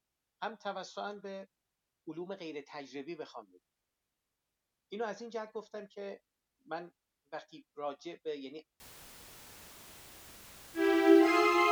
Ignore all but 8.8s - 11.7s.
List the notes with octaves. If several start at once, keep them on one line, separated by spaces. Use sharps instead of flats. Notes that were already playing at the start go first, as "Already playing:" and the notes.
E4 G4
F4 G#4 C6 D#6 E6 C7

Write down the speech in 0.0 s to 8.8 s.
هم توسعا به علوم غیر تجربی بخوام بگم. اینو از این جهت گفتم که من وقتی راجع به یعنی